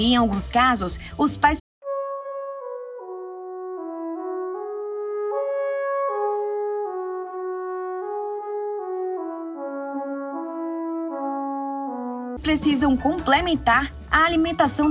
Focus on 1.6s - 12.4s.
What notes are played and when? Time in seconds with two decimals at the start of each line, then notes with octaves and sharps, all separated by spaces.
1.85 C#5
2.23 C#5
2.61 B4
3.00 F#4
3.78 E4
4.16 F#4
4.55 G#4
5.32 C#5
6.09 G#4
6.86 F#4
7.25 F#4
8.02 G#4
8.41 G#4
8.79 F#4
9.18 E4
9.56 C#4
9.95 C#4
10.33 E4
11.10 C#4
11.88 B3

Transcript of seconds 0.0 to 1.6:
e, em alguns casos, os pais